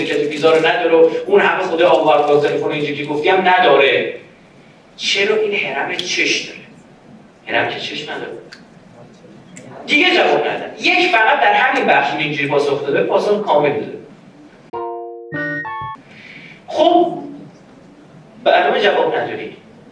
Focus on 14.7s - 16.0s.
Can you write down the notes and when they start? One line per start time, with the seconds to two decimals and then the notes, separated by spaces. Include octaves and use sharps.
14.73 F4 A#4
15.32 D#3 D4 F#6 A#6
15.65 A5 C#6